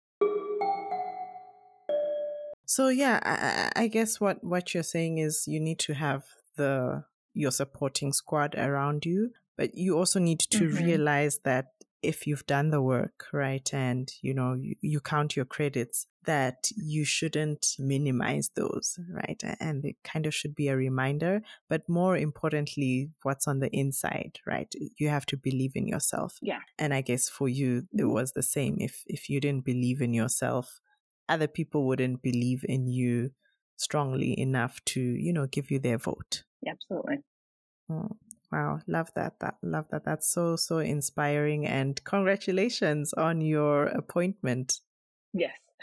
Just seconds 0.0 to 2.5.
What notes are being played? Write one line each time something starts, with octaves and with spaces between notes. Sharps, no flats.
G#4
G5
F#5
D5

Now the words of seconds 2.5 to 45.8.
So yeah, I, I guess what, what you're saying is you need to have the, your supporting squad around you, but you also need to mm-hmm. realize that if you've done the work, right, and you know, you, you, count your credits, that you shouldn't minimize those, right? And it kind of should be a reminder, but more importantly, what's on the inside, right? You have to believe in yourself. Yeah. And I guess for you, it was the same. If, if you didn't believe in yourself, other people wouldn't believe in you strongly enough to, you know, give you their vote. Absolutely. Mm. Wow, love that. That love that. That's so so inspiring and congratulations on your appointment. Yes.